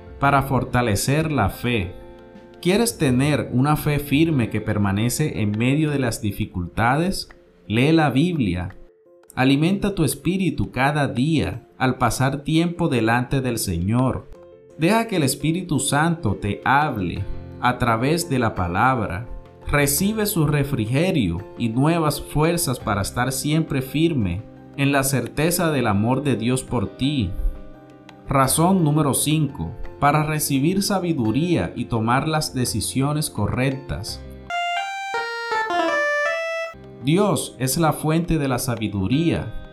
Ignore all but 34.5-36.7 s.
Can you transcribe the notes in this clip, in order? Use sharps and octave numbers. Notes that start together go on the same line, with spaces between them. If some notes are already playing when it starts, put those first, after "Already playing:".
Already playing: F5
G5
A#4
A4
F4
E4
D5
E5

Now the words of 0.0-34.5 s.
Para fortalecer la fe. ¿Quieres tener una fe firme que permanece en medio de las dificultades? Lee la Biblia. Alimenta tu espíritu cada día al pasar tiempo delante del Señor. Deja que el Espíritu Santo te hable a través de la palabra recibe su refrigerio y nuevas fuerzas para estar siempre firme en la certeza del amor de Dios por ti. Razón número 5. Para recibir sabiduría y tomar las decisiones correctas.